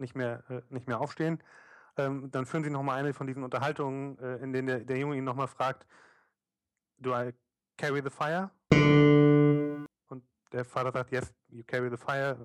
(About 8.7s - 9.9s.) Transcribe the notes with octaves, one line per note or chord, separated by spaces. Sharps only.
D3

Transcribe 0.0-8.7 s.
nicht mehr, äh, nicht mehr aufstehen. Ähm, dann führen sie nochmal eine von diesen Unterhaltungen, äh, in denen der, der Junge ihn nochmal fragt, do I carry the fire?